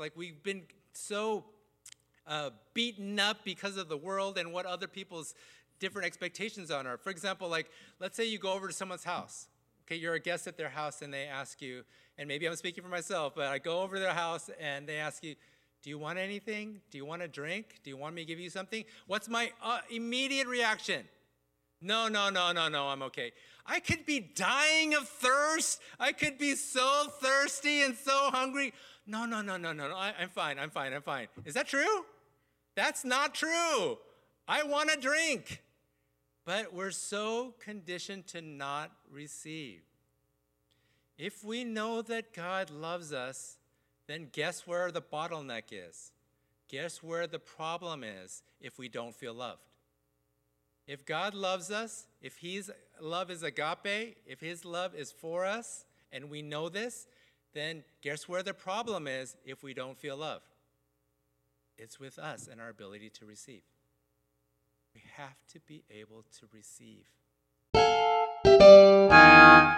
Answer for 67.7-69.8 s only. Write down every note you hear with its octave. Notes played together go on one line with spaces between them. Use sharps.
A4 F5 G#5
G4 E5
G3 D5
E2 D#3 F5 G#5